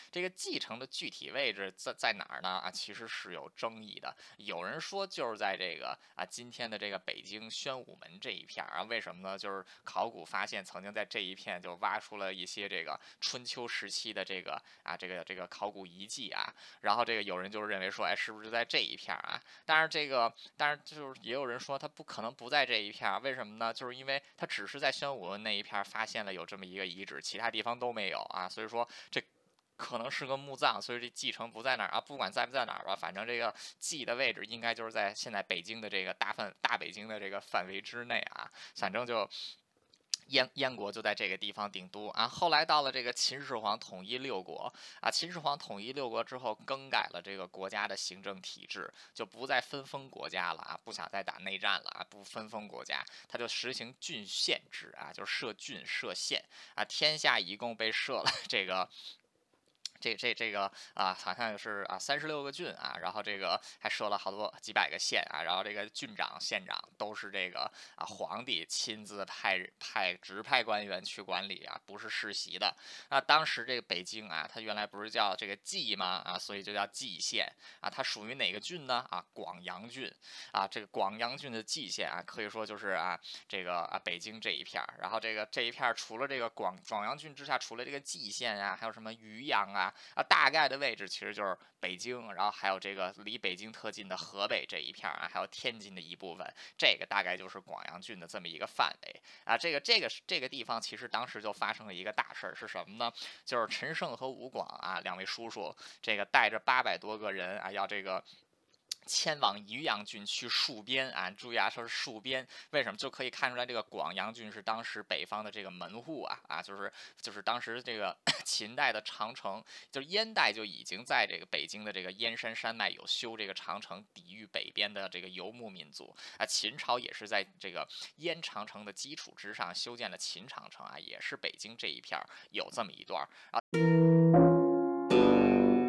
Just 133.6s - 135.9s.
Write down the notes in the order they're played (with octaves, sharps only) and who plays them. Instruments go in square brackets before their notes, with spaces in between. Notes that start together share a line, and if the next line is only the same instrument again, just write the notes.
[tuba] E3 [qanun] A#4
[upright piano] C#4 F4
[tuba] G1 [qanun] B2 B3 D4